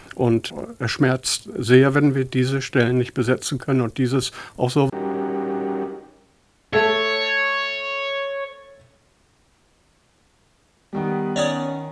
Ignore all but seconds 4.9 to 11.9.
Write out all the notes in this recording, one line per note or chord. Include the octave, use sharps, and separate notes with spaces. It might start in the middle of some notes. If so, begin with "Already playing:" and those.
G3 C#4 D#4 F#4 G4 A#4
A3 A4 C#5
D#3 G3 B3
D#3 C#4 C#5 D5 D#6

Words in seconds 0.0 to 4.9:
Und es schmerzt sehr, wenn wir diese Stellen nicht besetzen können und dieses auch so